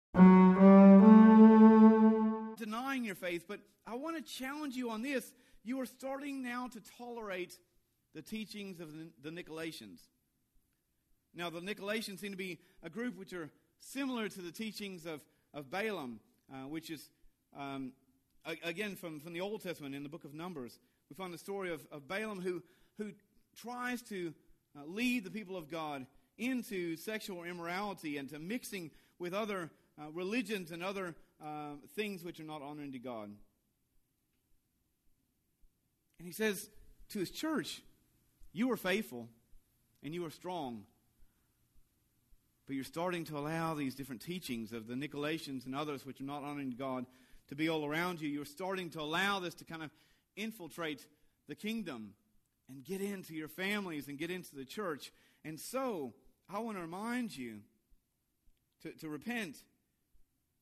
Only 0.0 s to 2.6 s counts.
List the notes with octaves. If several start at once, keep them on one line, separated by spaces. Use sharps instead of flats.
F#3
G3
A3